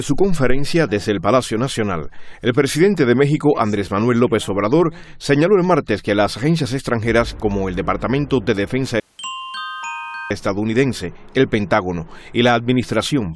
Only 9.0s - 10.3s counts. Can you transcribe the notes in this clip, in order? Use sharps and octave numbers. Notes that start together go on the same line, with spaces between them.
G7
C6 F7
D#6 G6 G7
A#5 D#7
G6